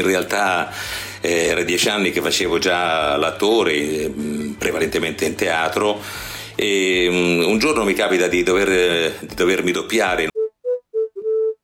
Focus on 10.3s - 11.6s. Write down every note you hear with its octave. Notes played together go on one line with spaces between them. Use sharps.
A4
B4
A4
G4
A4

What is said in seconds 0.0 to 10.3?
realtà eh, era dieci anni che facevo già l'attore, eh, prevalentemente in teatro. E mm, un giorno mi capita di, dover, di dovermi doppiare in